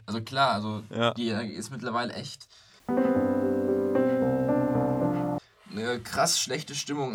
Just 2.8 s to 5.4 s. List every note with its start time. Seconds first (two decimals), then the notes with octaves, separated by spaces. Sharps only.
2.89 G3 B3
2.97 C4
3.05 B3
3.15 G2
3.42 G3
3.68 G3
3.95 B2 C4
4.22 C2
4.48 B2 D4
4.75 C2
5.01 F3 D4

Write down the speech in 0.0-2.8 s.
Also klar, also ja. die ist mittlerweile echt